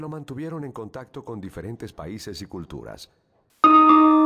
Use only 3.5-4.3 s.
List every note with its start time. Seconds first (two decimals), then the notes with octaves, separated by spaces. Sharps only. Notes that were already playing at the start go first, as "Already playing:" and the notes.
3.64 D#4 D#6
3.89 D#4 D6